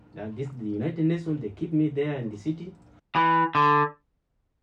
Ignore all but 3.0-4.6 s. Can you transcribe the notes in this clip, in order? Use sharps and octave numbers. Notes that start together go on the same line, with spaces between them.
E3
D3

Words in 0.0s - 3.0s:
Now this the United Nations. They keep me there in the city,